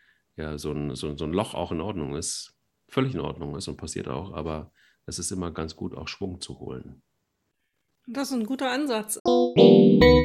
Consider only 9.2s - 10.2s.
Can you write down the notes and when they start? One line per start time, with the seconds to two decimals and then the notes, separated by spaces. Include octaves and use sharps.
9.26 B3 F4
9.56 D#3 F3 G3 A#3 B3 D4
10.01 C#2 D#3 B3 B5 A#6 C#7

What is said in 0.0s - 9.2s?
ja, so ein, so, so ein Loch auch in Ordnung ist, völlig in Ordnung ist und passiert auch, aber es ist immer ganz gut, auch Schwung zu holen. Das ist ein guter Ansatz.